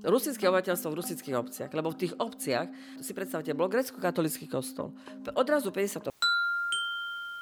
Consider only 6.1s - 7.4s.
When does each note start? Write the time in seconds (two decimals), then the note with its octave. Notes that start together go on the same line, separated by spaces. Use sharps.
6.22 F6
6.72 G7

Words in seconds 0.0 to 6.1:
Rusinské obyvateľstvo v rusinských obciach, lebo v tých obciach, si predstavte, bol grecko-katolický kostol. Odrazu v 50.